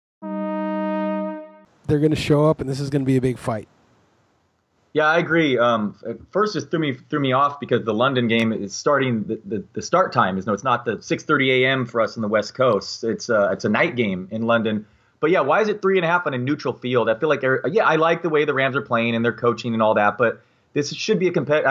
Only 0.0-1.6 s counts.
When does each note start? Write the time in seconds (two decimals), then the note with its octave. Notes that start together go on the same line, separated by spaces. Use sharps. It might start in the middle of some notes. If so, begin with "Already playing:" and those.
0.24 G3 D#4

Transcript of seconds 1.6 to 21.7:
they're going to show up, and this is going to be a big fight. Yeah, I agree. Um, first, just threw me threw me off because the London game is starting. The, the, the start time is no, it's not the 6:30 a.m. for us in the West Coast. It's uh, it's a night game in London. But yeah, why is it three and a half on a neutral field? I feel like yeah, I like the way the Rams are playing and their coaching and all that, but this should be a competitive.